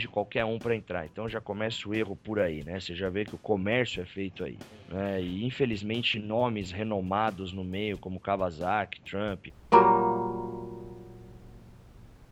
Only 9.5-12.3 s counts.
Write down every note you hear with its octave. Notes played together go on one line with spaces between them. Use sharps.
A#2 F#3 G3 A#3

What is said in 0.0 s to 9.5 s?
de qualquer um para entrar. Então já começa o erro por aí, né? Você já vê que o comércio é feito aí. Né? E infelizmente nomes renomados no meio, como Kawasaki, Trump,